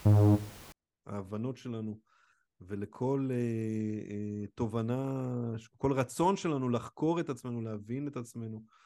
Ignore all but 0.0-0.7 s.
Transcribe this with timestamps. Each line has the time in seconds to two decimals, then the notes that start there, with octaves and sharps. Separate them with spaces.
0.05 G#2